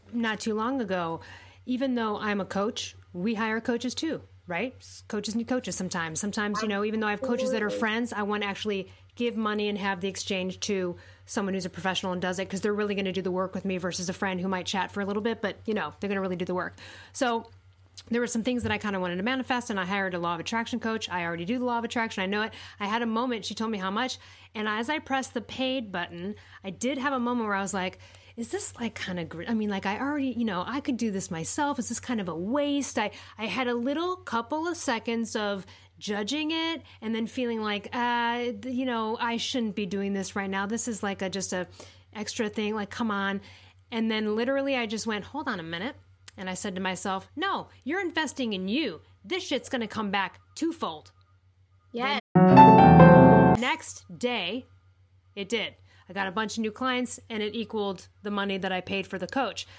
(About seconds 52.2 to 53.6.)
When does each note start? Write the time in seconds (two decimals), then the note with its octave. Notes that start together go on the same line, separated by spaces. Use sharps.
52.35 F#3
52.51 C3
52.57 A5
52.67 A3
52.78 G5
52.83 E2
52.99 F#3 C5
53.16 C3
53.32 A3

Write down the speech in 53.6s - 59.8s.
The next day, it did. I got a bunch of new clients and it equaled the money that I paid for the coach.